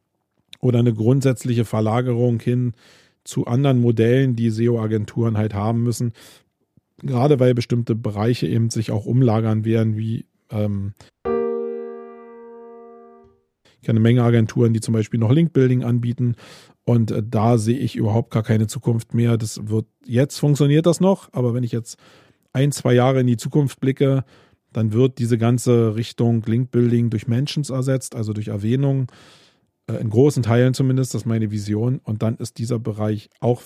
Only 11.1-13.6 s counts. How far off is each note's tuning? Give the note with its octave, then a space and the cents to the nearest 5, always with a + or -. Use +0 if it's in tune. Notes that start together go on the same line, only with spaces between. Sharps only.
A#3 +0 G4 +0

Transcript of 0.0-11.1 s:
oder eine grundsätzliche Verlagerung hin zu anderen Modellen, die SEO-Agenturen halt haben müssen. Gerade weil bestimmte Bereiche eben sich auch umlagern werden, wie ähm,